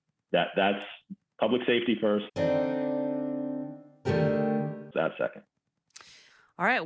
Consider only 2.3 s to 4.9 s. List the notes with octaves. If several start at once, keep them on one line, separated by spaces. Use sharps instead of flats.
D3 C4 D4 D#4
D3 D#3 A3 F#4 G4 A#4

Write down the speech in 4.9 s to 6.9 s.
That second. All right.